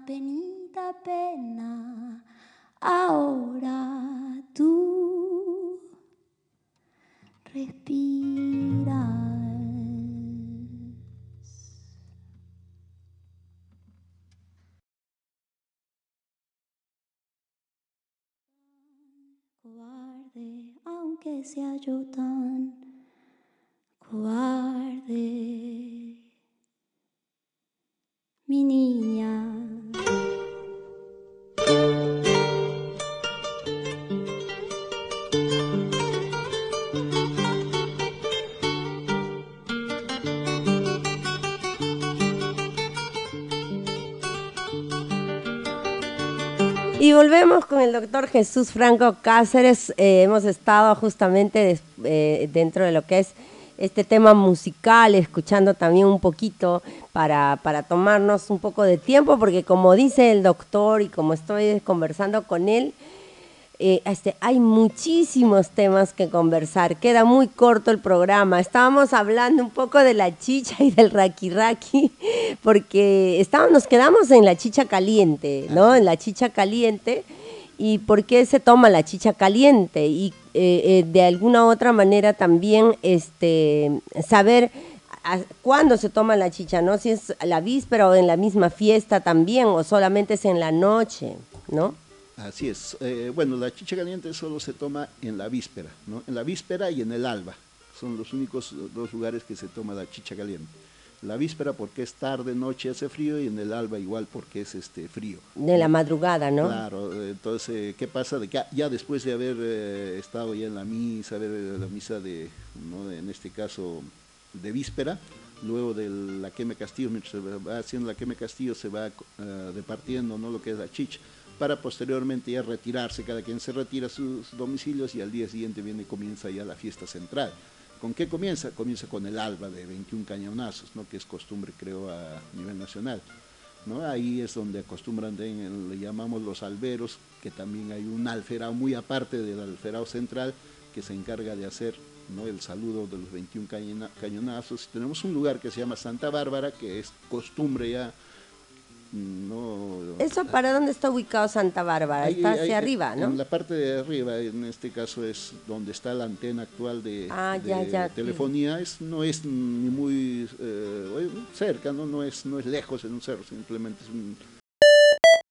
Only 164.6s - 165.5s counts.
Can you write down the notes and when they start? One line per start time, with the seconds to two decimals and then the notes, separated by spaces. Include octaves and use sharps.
164.82 D5
165.24 E5